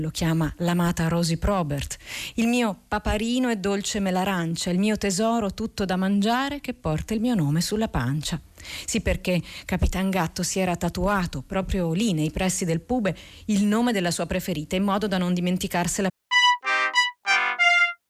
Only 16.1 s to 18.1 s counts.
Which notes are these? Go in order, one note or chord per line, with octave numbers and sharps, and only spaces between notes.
B5
C4 D#4 G4
B5
G3 B3 F4 G5
F5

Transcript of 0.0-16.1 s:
lo chiama l'amata Rosie Probert, il mio paparino e dolce melarancia, il mio tesoro tutto da mangiare che porta il mio nome sulla pancia. Sì, perché Capitan Gatto si era tatuato proprio lì, nei pressi del pube, il nome della sua preferita, in modo da non dimenticarsela